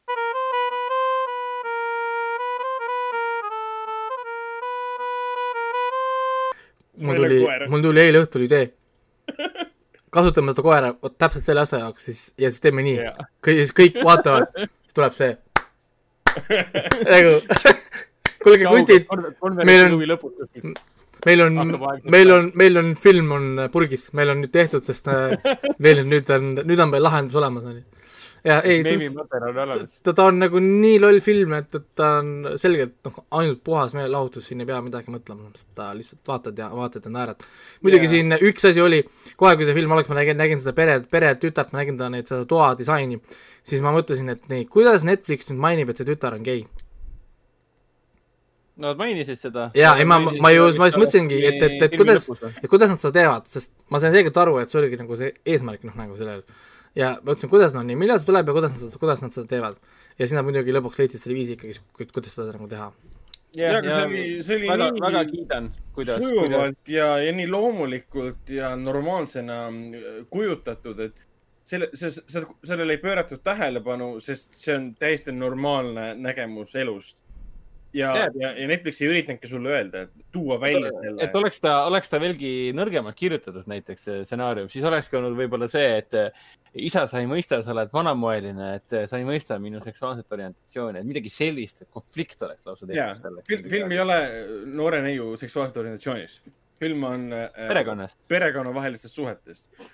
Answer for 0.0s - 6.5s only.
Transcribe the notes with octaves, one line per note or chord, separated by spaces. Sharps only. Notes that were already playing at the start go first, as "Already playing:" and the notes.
B4
A#4
C5
B4
B4
C5
B4
A#4
B4
B4
C5
A#4
B4
A#4
G#4
A4
A4
C5
B4
A#4
B4
B4
B4
A#4
B4
C5